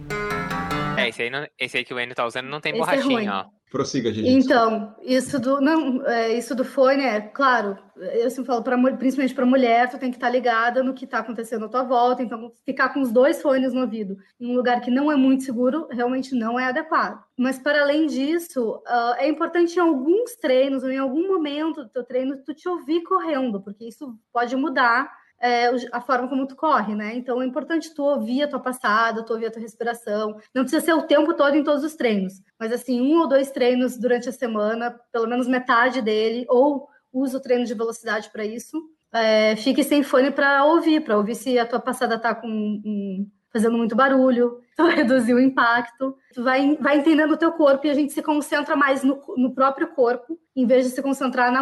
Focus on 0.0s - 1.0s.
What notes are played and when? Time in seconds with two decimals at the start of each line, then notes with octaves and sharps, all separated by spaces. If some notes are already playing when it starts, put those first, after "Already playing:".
Already playing: D3
0.10 G#3
0.30 F2 G3
0.50 F2
0.60 F3
0.71 D3